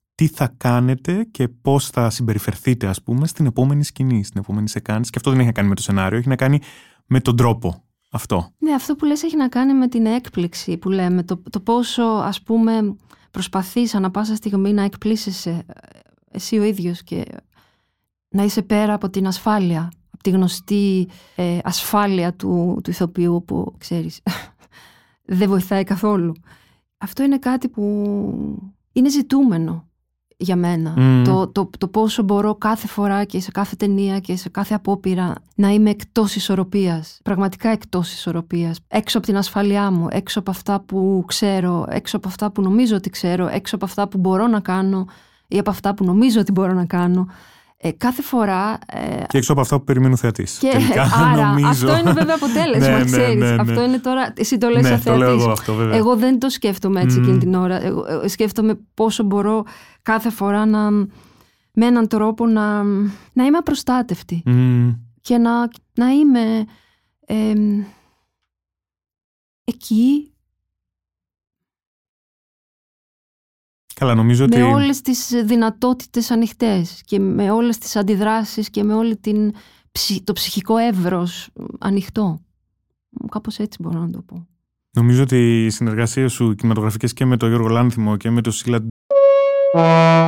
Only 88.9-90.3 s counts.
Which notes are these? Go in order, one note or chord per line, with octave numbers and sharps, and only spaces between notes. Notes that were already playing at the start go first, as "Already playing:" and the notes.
C#5
E3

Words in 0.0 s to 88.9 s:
τι θα κάνετε και πώς θα συμπεριφερθείτε ας πούμε στην επόμενη σκηνή, στην επόμενη σεκάνηση και αυτό δεν έχει να κάνει με το σενάριο, έχει να κάνει με τον τρόπο αυτό. Ναι, αυτό που λες έχει να κάνει με την έκπληξη που λέμε, το, το πόσο ας πούμε προσπαθείς ανα πάσα στιγμή να εκπλήσεσαι ε, εσύ ο ίδιος και να είσαι πέρα από την ασφάλεια, από τη γνωστή ε, ασφάλεια του, του ηθοποιού που ξέρεις δεν βοηθάει καθόλου. Αυτό είναι κάτι που είναι ζητούμενο για μένα. Μμμ. Το, το, το πόσο μπορώ κάθε φορά και σε κάθε ταινία και σε κάθε απόπειρα να είμαι εκτός ισορροπίας. Πραγματικά εκτός ισορροπίας. Έξω από την ασφαλειά μου, έξω από αυτά που ξέρω, έξω από αυτά που νομίζω ότι ξέρω, έξω από αυτά που μπορώ να κάνω ή από αυτά που νομίζω ότι μπορώ να κάνω. Ε, κάθε φορά ε, Και έξω από αυτά που περιμένει ο θεατής. και Τελικά, άρα νομίζω. αυτό είναι βέβαια αποτέλεσμα, Ναι, ναι, ξέρεις. ναι, ναι. Αυτό είναι τώρα, εσύ το λες Ναι, σαν το λέω θεατής. εγώ αυτό, βέβαια. Εγώ δεν το σκέφτομαι έτσι Μμμ. εκείνη την ώρα. Εγώ, ε, σκέφτομαι πόσο μπορώ κάθε φορά να με έναν τρόπο να, να είμαι απροστάτευτη. Μμμ. και να, να είμαι εμ, εκεί Καλά, νομίζω ότι. με όλες τις δυνατότητες ανοιχτές και με όλες τις αντιδράσεις και με όλη την, ψη- το ψυχικό εύρος ανοιχτό. Κάπως έτσι μπορώ να το πω. Νομίζω ότι οι συνεργασίες σου κινηματογραφικές και με τον Γιώργο Λάνθιμο και με τον Σίλα